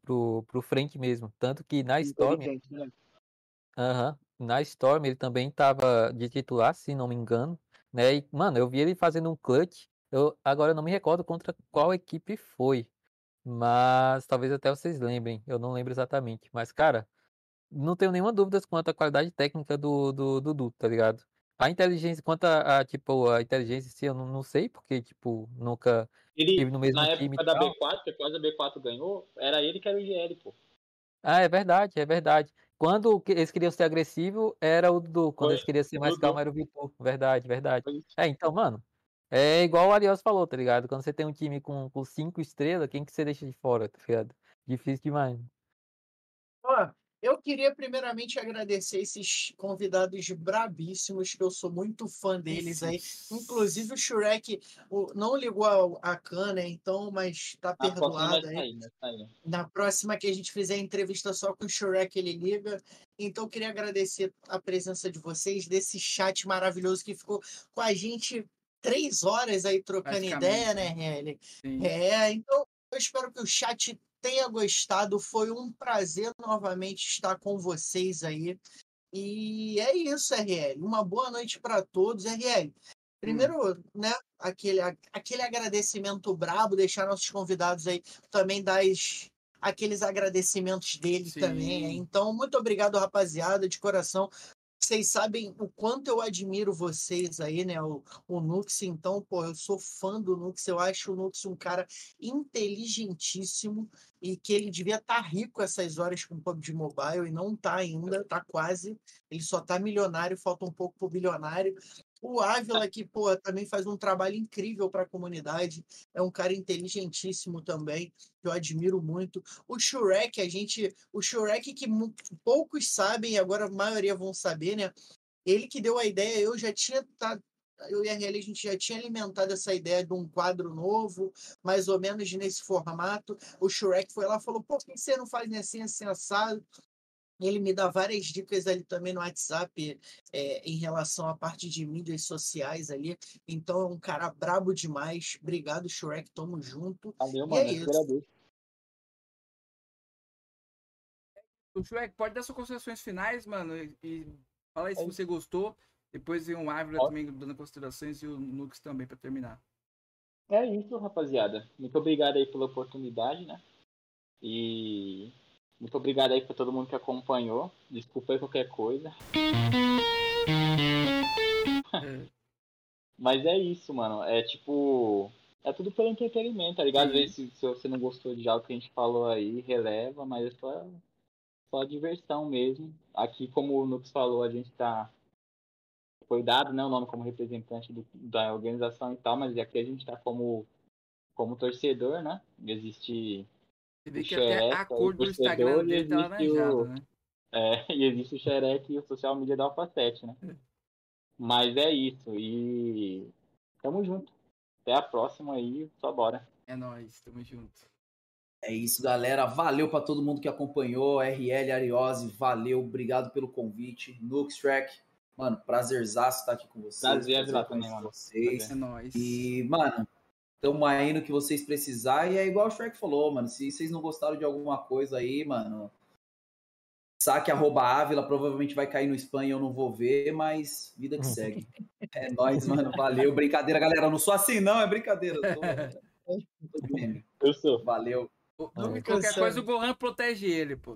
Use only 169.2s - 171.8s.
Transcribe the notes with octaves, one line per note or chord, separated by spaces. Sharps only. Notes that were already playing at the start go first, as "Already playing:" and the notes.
D#4
A#2
B3
A#4
D#3
D3
C#4
A5
A4
C#4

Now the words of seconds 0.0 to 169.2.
Pro, pro frente mesmo. Tanto que na Storm. Né? Na Storm ele também tava de titular, se não me engano. Né? E, mano, eu vi ele fazendo um clutch. Eu agora eu não me recordo contra qual equipe foi. Mas talvez até vocês lembrem. Eu não lembro exatamente. Mas, cara, não tenho nenhuma dúvida quanto à qualidade técnica do, do Dudu, tá ligado? A inteligência, quanto a, a, tipo, a inteligência em si, eu não, não sei, porque, tipo, nunca Ele, tive no mesmo na time. época e da tal. B4, que quase a B4 ganhou, era ele que era o GL, pô. Ah, é verdade, é verdade. Quando eles queriam ser agressivos, era o Dudu. Quando Foi, eles queriam ser mais calmo, era o Vitor. Verdade, verdade. É, então, mano, é igual o Arias falou, tá ligado? Quando você tem um time com, com cinco estrelas, quem que você deixa de fora, tá ligado? Difícil demais. Ó, eu queria primeiramente agradecer esses convidados brabíssimos, que eu sou muito fã deles aí. Inclusive o Shrek o- não ligou a, a cana, então, mas tá perdoado aí. sair, sair. Na próxima que a gente fizer a entrevista só com o Shrek, ele liga. Então, eu queria agradecer a presença de vocês, desse chat maravilhoso que ficou com a gente três horas aí trocando ideia, né? Sim. É, então eu espero que o chat tenha gostado. Foi um prazer novamente estar com vocês aí. E é isso, RL. Uma boa noite para todos, RL. Primeiro, né, aquele, aquele agradecimento brabo, deixar nossos convidados aí também dar as- aqueles agradecimentos dele Sim. também. Então, muito obrigado, rapaziada, de coração. Vocês sabem o quanto eu admiro vocês aí, né? O, o Nux, então, pô, eu sou fã do Nux, eu acho o Nux um cara inteligentíssimo e que ele devia estar rico essas horas com o PUBG Mobile e não tá ainda, tá quase. Ele só tá milionário, falta um pouco pro bilionário. O Ávila, que, pô, também faz um trabalho incrível para a comunidade, é um cara inteligentíssimo também, que eu admiro muito. O Shurek, a gente. O Shurek, que poucos sabem, agora a maioria vão saber, né? Ele que deu a ideia, eu já tinha. Tá, eu e a RL, a gente já tinha alimentado essa ideia de um quadro novo, mais ou menos nesse formato. O Shrek foi lá e falou: pô, por que você não faz assim, assim, assado? Ele me dá várias dicas ali também no WhatsApp é, em relação à parte de mídias sociais ali. Então é um cara brabo demais. Obrigado, Shrek. Tamo junto. Valeu, E mano. é eu isso. O Shrek, pode dar suas considerações finais, mano, e, e fala aí se É. você gostou. Depois vem o Ávila também dando considerações e o Nux também pra terminar. É isso, rapaziada. Muito obrigado aí pela oportunidade, né? E muito obrigado aí pra todo mundo que acompanhou. Desculpa aí qualquer coisa.